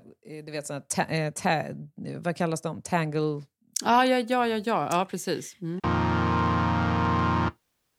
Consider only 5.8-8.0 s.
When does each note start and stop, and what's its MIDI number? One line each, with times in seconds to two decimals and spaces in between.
5.84 7.48 41
5.84 7.48 46
5.84 7.48 51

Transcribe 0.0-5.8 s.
eh, du vet sån här, ta, eh, ta, vad kallas de? Tangle... Ah, ja, ja, ja, ja, ja, precis. Mm.